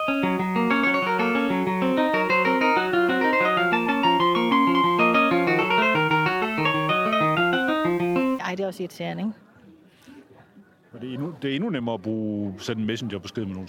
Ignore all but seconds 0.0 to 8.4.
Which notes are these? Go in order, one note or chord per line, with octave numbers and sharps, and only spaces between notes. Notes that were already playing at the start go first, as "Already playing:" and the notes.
Already playing: D#5
C#4
F#3
F#3
A#3
C#4 C#5
C#5
F#3
C#5
F#3 A#4
A#3 A4
C#4
F#3
F#3
C4
D#4
F#3 A#4
F#3 C5
C4 A#4
D#4 A#4
F#3 F#4
F#3 F4
C4 F#4
D#4 A#4
C5
F#3 D#5
F3 F5
A#3 A5
C#4 A5
F3 A#5
F3 C6
A#3 C#6
C#4 C6
F3
C6
F3
A#3 D#5
C#4 D#5
F3 F4
D#3 F#4
F#3 A4
A#4
A3 C5
D#3 A#4
D#3 A#4
F#3 F#4
A3 A4
D#3
C#5
D#3
F#3 D#5
A3
D#5
D#3
F3 F5
C4 F#5
D#4
F3
F3
C4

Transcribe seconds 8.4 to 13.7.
Ej, det er også irriterende, ikke? Og det er endnu, det er endnu nemmere at bruge, sende en messengerbesked med nogle